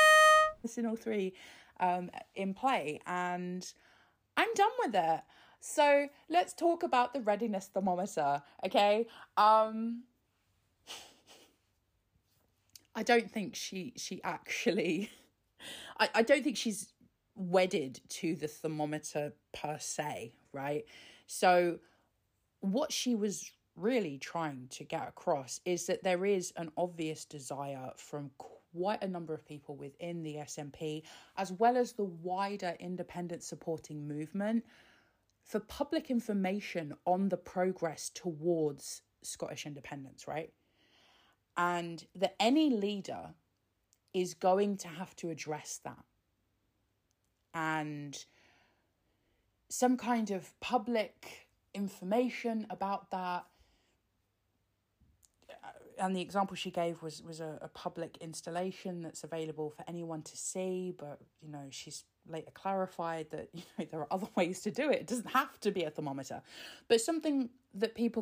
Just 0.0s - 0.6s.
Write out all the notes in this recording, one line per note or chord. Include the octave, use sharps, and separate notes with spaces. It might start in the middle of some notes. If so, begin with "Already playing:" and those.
Already playing: D#5